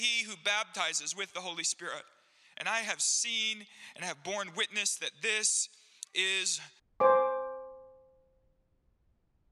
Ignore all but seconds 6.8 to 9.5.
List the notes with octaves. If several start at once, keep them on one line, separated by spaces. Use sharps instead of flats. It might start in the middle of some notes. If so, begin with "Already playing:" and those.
C5 G#5 D6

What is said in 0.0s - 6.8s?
he who baptizes with the Holy Spirit. And I have seen and have borne witness that this is